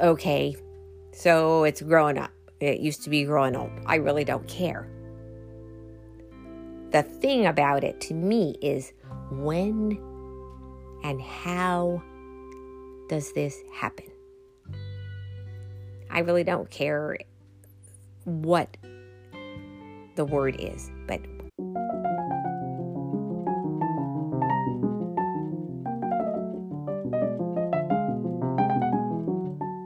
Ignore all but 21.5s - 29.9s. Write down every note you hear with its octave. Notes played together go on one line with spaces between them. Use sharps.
F#3
A#3 F5
F#3 E5
F5
F3
G#5
C#3 G5
F3 F#5
C3
F3
C#3
G#3
F3
F#3 G#5
D#3
E3 A5
C#3
D#3
C3
A5
G3 A#5
B2
G#3
F3
F#3 A5
D#3
F3
C3
A#3 G5
F#3 G5
F5
A3 E5
D#5
F#3 E5
F#3
D3
G3 D5
B2
D#5
G#3 D5
F3
F3 D#5
D3 E5
G#3 F5
B2
F3
C3
G#3 G5
G5
B2
F#5
G#3 G#5
E3
F#3
D3
F#3 A5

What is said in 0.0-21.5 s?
Okay. So it's growing up. It used to be growing old. I really don't care. The thing about it to me is when and how does this happen? I really don't care what the word is, but